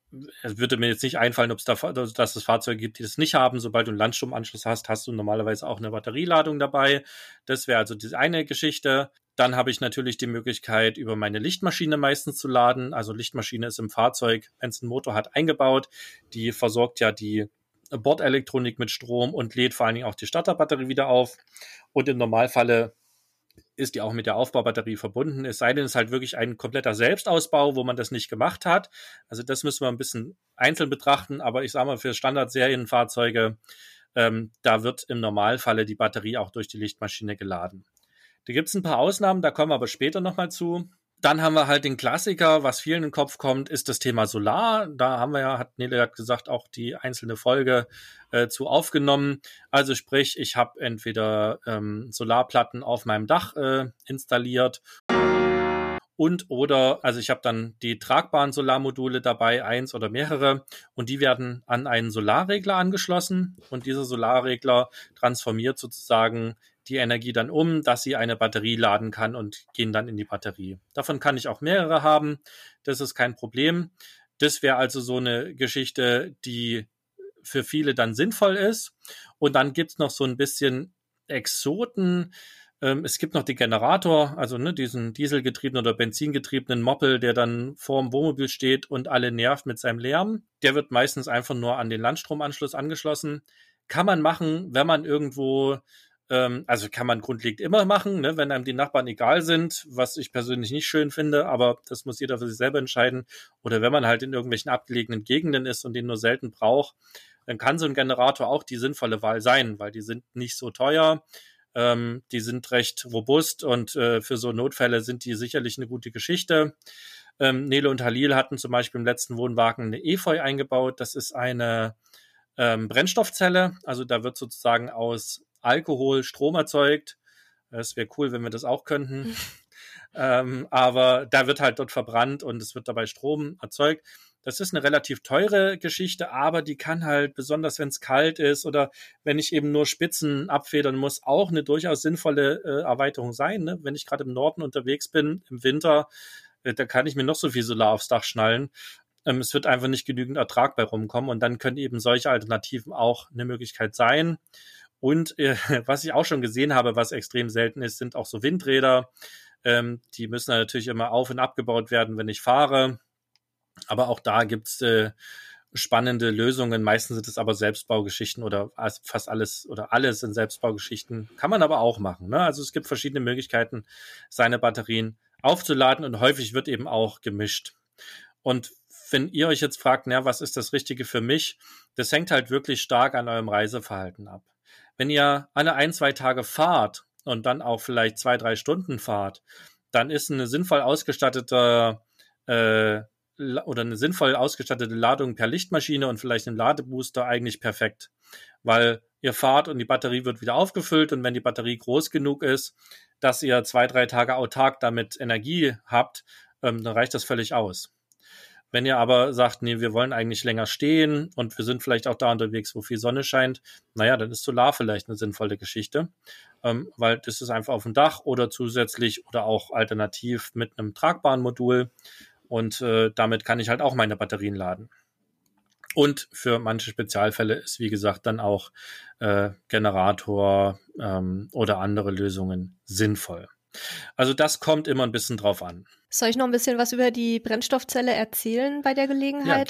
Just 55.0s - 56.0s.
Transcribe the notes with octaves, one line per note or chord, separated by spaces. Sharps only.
D#2 D#3 F#3 A#3